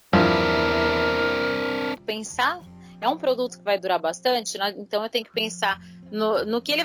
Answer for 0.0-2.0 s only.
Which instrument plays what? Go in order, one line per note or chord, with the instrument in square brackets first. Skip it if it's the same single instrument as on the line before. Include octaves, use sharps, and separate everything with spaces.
[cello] E2 E4 [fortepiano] G2 F3 [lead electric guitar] C4 D4 [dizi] A#4